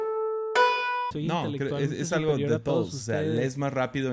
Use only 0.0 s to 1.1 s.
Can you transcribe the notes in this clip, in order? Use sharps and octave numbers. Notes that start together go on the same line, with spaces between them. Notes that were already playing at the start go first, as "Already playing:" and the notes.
Already playing: A4
B4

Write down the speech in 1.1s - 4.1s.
soy no, creo- es, es algo de todos todos. O sea, lees más rápido